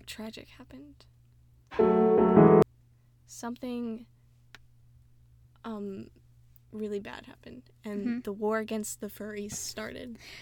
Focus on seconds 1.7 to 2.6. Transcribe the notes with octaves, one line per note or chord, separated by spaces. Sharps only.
F#3 A3
F#3 A3
E3 G#3